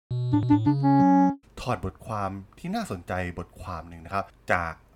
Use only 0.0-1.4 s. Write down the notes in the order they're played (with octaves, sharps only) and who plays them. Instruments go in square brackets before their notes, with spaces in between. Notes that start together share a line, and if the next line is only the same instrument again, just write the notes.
[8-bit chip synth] B2
[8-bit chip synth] A2 [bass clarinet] D4
[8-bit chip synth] B2
[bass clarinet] D4
[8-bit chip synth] A2
[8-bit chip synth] C#3 [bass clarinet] D4
[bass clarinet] C#4
[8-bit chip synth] F#3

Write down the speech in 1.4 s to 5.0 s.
ถอดบทความที่น่าสนใจบทความหนึ่งนะครับ จาก